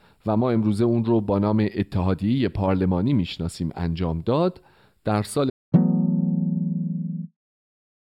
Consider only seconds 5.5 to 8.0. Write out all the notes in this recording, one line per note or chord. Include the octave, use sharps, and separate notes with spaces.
E3 F#3 A3 B3